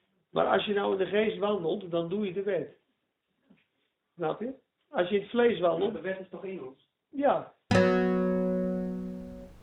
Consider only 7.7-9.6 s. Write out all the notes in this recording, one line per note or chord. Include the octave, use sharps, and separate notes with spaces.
F#3 B3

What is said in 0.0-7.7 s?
Maar als je nou in de geest wandelt, dan doe je de wet. Snap je? Als je het vlees wandelt, De wet is toch in ons? Ja,